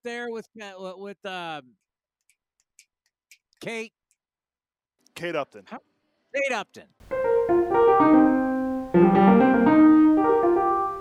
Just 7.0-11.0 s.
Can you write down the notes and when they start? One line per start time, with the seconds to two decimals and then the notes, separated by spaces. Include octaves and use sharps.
7.11 C5
7.24 A#4
7.49 F4
7.70 G4
7.74 A#4
7.87 G4
8.00 D#4
8.13 C4
8.94 F3
9.02 G3
9.15 G3
9.27 A#3
9.40 C4
9.54 A#3
9.66 D#4
10.17 G4
10.24 A#4
10.29 G4
10.43 F4
10.56 G4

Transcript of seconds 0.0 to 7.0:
there with uh, with um, Kate. Kate Upton. Kate Upton.